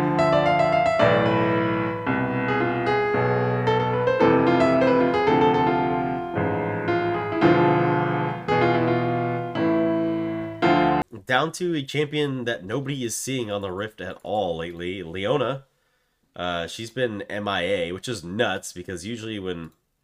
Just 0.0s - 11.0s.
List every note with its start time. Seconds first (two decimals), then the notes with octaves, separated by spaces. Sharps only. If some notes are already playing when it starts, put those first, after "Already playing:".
Already playing: D2 D3 F3
0.19 E5
0.32 D5
0.46 F5
0.59 E5
0.72 F5
0.86 E5
0.99 B1 A2 E3 D5
1.26 B4
2.07 C2 B2
2.48 G#4
2.60 F4
2.86 G#4
3.14 B1 B2
3.67 A4
3.80 A4
3.93 B4
4.07 C5
4.20 F1 F2 C3 E3 A4
4.47 F4
4.60 E5
4.81 C5
4.87 B4
5.00 F4
5.14 G#4
5.27 D2 C3 F3 A4
5.41 A4
5.54 A4
5.67 F4
6.34 A1 G#2 F3
6.88 F4
7.14 G#4
7.32 E4
7.41 E1 E2 D3 F3 F4
8.48 E2 B2 G#4
8.61 F4
8.75 E4
8.87 F4
9.55 A1 A2 E3 E4
10.62 D2 D3 F3 F4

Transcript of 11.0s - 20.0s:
down to a champion that nobody is seeing on the Rift at all lately, Leona. Uh, she's been MIA, which is nuts because usually when